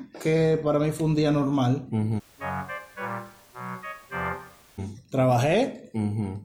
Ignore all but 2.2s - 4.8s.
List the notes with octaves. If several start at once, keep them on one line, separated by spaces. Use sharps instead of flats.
F#2 C#3 F#3 C#5 D#5
C5 D5
A#2 G3 B4 C#5
B2 F#3
C#5 D#5
E2 C3 F3 C5 D5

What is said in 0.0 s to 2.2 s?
que para mí fue un día normal.